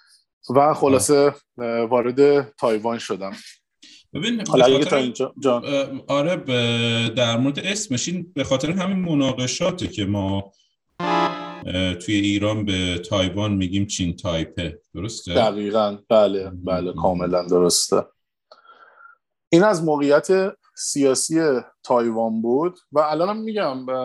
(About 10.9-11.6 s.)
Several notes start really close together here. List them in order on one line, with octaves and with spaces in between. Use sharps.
F3 D4 G#4 E4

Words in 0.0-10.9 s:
و خلاصه وارد تایوان شدم. ببین حالا تا اینجا جان. آره در مورد اسمش این به خاطر همین مناقشاته که ما